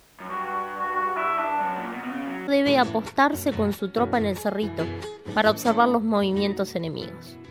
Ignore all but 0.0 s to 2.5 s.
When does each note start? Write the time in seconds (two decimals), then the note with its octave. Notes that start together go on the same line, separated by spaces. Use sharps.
0.20 F#2
0.30 G2 F#4
0.45 F#4
0.79 F#4
0.95 F#4
1.17 E4
1.38 D4
1.60 F#2
1.76 A#2
1.93 B2
2.03 B2
2.09 C#3
2.26 F#3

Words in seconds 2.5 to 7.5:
debe apostarse con su tropa en el cerrito para observar los movimientos enemigos.